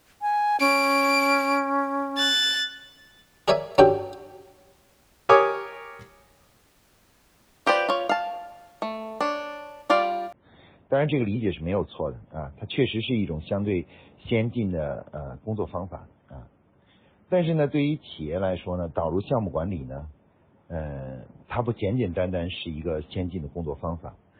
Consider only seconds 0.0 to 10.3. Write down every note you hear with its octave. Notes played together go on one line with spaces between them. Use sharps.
G#5
C#4 D7
F#6 A6
G#4 A#4 C#5 D5 E5 G#5
G2 C#4 D4 F#4 A4 G5
G4 A#4 C#5 G#5 D6 D#6
F4 G4 B4 C5 D5
F4 C#5
F5 A5
A3
D4 C#5
G3 F4 D5 F5